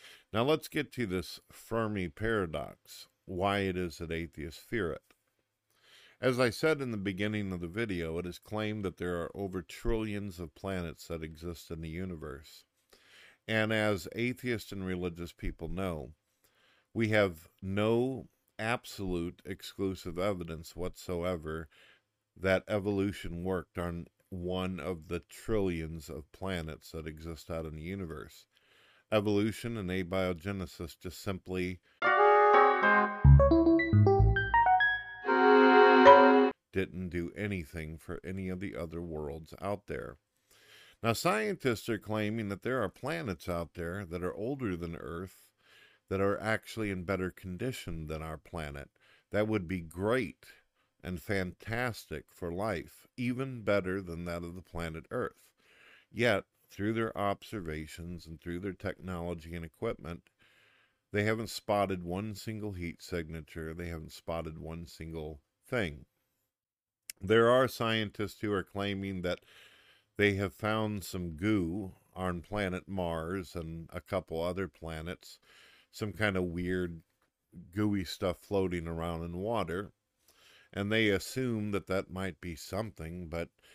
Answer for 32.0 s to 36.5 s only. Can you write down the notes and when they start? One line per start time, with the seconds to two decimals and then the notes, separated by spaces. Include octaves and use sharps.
32.02 F#4 D5 F5
32.18 G#4
32.53 C4 F#4 C#5
32.83 G#3 C5
33.25 C#2
33.40 C#5
33.51 E4
33.66 E4
33.79 B6
33.93 G#2
34.06 G4
34.19 A1
34.36 G6
34.54 A#5
34.66 F#5
34.80 G#6
35.27 C4 F#4 G#4 A#4 C5
36.06 C#5 B5